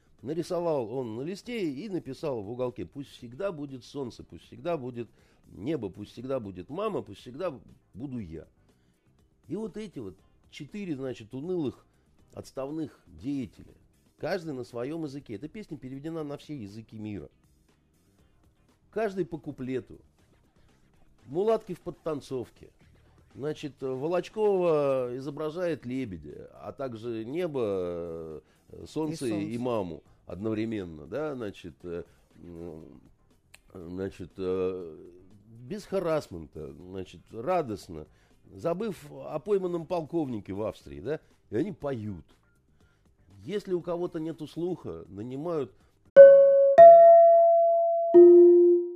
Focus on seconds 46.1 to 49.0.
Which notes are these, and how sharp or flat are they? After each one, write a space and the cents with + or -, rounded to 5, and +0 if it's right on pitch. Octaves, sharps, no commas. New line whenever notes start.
C#5 -5
E5 +40
F4 +5